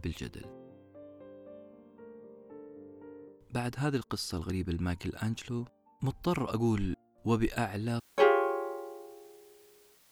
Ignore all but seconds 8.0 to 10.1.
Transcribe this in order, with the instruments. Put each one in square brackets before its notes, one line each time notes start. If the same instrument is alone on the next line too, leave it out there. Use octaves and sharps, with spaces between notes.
[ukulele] F4 G4 G#4 C#5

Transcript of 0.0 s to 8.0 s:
بالجدل. بعد هذه القصة الغريبة لمايكل أنجلو مضطر أقول وبأعلى